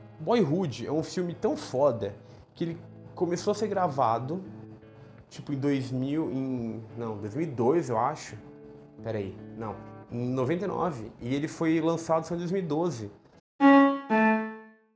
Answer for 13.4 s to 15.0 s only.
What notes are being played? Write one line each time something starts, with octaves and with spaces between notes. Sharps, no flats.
C#4
A3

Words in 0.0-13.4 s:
Boyhood é um filme tão foda que ele começou a ser gravado tipo em 2000, em não, 2002 eu acho. Pera aí, não, em 99 e ele foi lançado só em 2012,